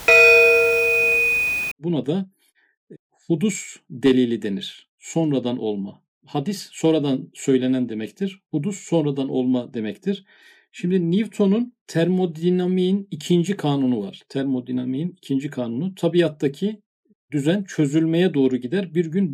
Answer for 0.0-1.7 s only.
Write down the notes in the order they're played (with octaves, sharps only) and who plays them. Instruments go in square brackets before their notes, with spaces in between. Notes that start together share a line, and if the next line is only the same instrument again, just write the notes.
[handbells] A#4 E5 [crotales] D#7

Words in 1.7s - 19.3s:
Buna da hudus delili denir. Sonradan olma. Hadis sonradan söylenen demektir. Hudus sonradan olma demektir. Şimdi Newton'un termodinamiğin ikinci kanunu var. Termodinamiğin ikinci kanunu tabiattaki düzen çözülmeye doğru gider. Bir gün